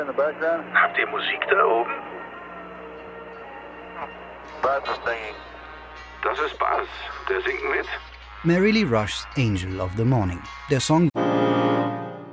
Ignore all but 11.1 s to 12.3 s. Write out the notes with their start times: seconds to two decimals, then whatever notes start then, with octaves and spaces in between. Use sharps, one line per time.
11.15 A#2 C#3 F3 G3 G#3 D4